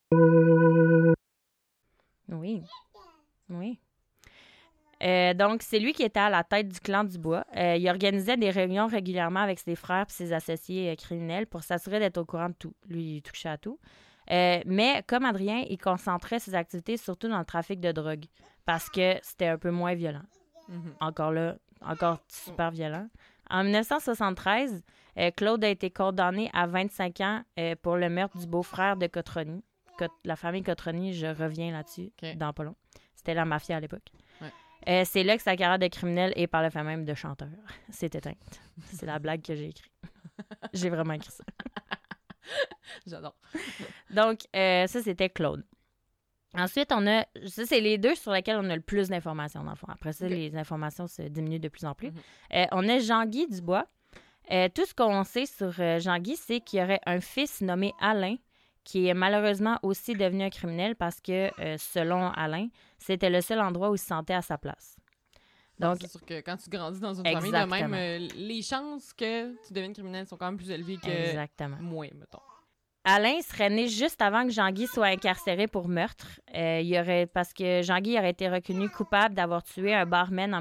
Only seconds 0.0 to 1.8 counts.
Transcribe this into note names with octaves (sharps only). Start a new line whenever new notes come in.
E3 B4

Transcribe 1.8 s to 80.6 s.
Oui. Oui. Euh, donc, c'est lui qui était à la tête du clan Dubois. Euh, il organisait des réunions régulièrement avec ses frères et ses associés euh, criminels pour s'assurer d'être au courant de tout. Lui, il touchait à tout. Mais comme Adrien, il concentrait ses activités surtout dans le trafic de drogue parce que c'était un peu moins violent. Mhm. Encore là, encore super violent. En 1973, euh, Claude a été condamné à 25 ans euh, pour le meurtre du beau-frère de Cotroni. Cot- la famille Cotroni, je reviens là-dessus dans pas long. C'était la mafia à l'époque. Ouais. Euh, c'est là que sa carrière de criminel et par le fait même de chanteur s'est éteinte. C'est la blague que j'ai écrite. J'ai vraiment écrit ça. J'adore. Donc, ça, c'était Claude. Ensuite, on a. Ça, c'est les deux sur lesquels on a le plus d'informations, dans le fond. Après ça, les informations se diminuent de plus en plus. Mhm. Euh, on a Jean-Guy Dubois. Euh, tout ce qu'on sait sur euh, Jean-Guy, c'est qu'il y aurait un fils nommé Alain qui est malheureusement aussi devenu un criminel parce que, euh, selon Alain, c'était le seul endroit où il se sentait à sa place. Donc, c'est sûr que quand tu grandis dans une famille de même, euh, les chances que tu deviennes criminel sont quand même plus élevées que exactement. moi, mettons. Alain serait né juste avant que Jean-Guy soit incarcéré pour meurtre. Euh, il aurait, parce que Jean-Guy aurait été reconnu coupable d'avoir tué un barman en